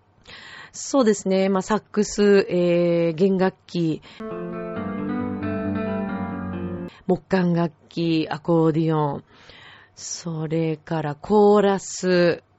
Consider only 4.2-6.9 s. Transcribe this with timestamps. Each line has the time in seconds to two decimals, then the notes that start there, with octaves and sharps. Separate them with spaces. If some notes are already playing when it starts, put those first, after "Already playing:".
Already playing: A3
4.31 F3
4.53 A3
4.76 G2 A#3
4.98 D3
5.09 B3
5.20 G2
5.42 G2 A3
5.65 G2
5.75 A3
5.86 G3
6.08 F#2 A#3
6.32 F#2
6.53 F3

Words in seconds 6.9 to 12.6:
木管楽器、アコーディオン、それからコーラス、